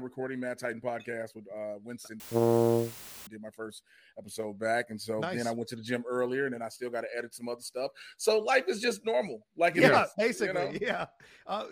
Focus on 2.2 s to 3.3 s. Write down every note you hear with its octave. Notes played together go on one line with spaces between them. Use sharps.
A#2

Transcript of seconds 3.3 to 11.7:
Did my first episode back, and so nice. then I went to the gym earlier, and then I still got to edit some other stuff. So life is just normal, like yeah, is, basically, you know? yeah. Uh,